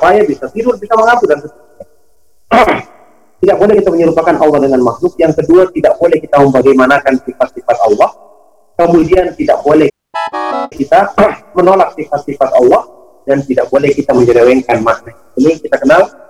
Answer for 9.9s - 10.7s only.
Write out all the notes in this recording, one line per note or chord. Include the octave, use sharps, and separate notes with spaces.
E5 G#5 A5 B5
D#4 F#4 D5 D#5 G#5
B3 C#4 E5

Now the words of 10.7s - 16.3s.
kita menolak sifat-sifat Allah dan tidak boleh kita menyelewengkan makna. Ini kita kenal